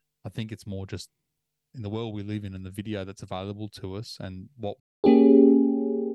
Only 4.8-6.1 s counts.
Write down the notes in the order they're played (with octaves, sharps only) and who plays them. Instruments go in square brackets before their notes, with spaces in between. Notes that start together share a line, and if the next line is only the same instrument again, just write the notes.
[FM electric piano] A#3 C#4 G4 G#4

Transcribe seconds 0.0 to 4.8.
I think it's more just in the world we live in and the video that's available to us and what